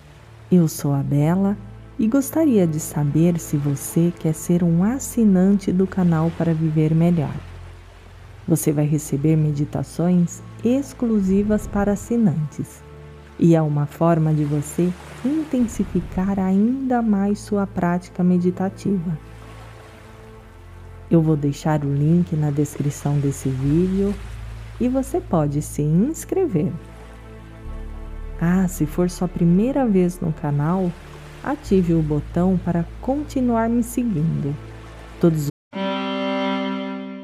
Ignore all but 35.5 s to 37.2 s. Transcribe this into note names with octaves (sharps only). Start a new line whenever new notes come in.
G3 C4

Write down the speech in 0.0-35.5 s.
Eu sou a Bela e gostaria de saber se você quer ser um assinante do canal para viver melhor. Você vai receber meditações exclusivas para assinantes e é uma forma de você intensificar ainda mais sua prática meditativa. Eu vou deixar o link na descrição desse vídeo e você pode se inscrever. Ah, se for sua primeira vez no canal, ative o botão para continuar me seguindo. Todos